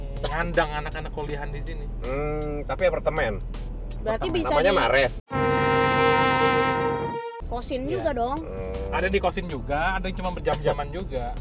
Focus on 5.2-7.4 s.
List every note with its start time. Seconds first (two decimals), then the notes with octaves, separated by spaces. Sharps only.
5.33 G1 C#2 C4 A#4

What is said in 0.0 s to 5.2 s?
ngandang anak-anak kuliahan di sini. Hmm, tapi apartemen berarti bisa namanya di Mares.